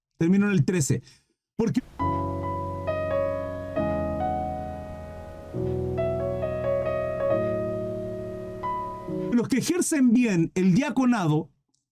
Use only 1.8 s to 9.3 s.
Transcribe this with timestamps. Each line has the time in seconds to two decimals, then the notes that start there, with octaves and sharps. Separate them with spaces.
1.99 F#2 C#3 E3 B5
2.43 B5
2.87 D#5
3.11 C#5
3.76 E2 C#3 E3 G#3 D#5
4.20 F#5
5.54 E2 B2 F#3
5.98 E5
6.20 C#5
6.42 D#5
6.64 C#5
6.82 C#5
6.86 D#5
7.20 C#5
7.30 A2 F#3 D#5
8.63 B5
9.08 D#3 F#3